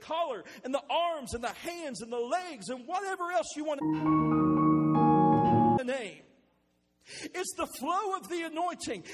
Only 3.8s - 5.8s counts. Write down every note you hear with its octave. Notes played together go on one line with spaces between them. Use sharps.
D#3 A#5
D#4
C#6
A#3
D#6
F#3
D#3 C#6
D#4
A#3 G#5
F#3
A#2 G#5
A#2